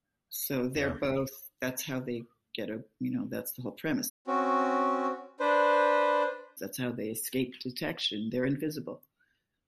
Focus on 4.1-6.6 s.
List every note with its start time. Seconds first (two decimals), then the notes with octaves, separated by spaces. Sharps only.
4.27 C4 C#4 F#4
5.40 D4 B4 C5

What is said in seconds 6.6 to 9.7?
That's how they escape detection. They're invisible.